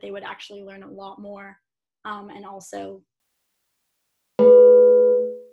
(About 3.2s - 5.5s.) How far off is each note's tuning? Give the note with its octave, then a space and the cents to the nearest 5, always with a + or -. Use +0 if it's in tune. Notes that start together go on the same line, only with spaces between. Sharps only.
A3 +0 G#4 +0 B4 +0